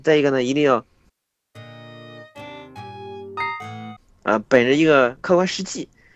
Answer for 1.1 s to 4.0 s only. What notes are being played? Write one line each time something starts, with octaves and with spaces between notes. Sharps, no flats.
A#2 D3 D#5
D#2 C3 C4 D4
G2 A#2 G4 G#5
A#5 D#6 C7
A2 E3 A3 F#5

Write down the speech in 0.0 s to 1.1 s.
再一个呢，一定要